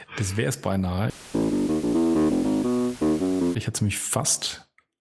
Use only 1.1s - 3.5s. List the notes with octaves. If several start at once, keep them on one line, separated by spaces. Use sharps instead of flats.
A1
G1
D#2
A#1
E2
D#2
F1
G#1
B2
D#2
F#2
F2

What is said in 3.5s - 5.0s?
Ich hatte mich fast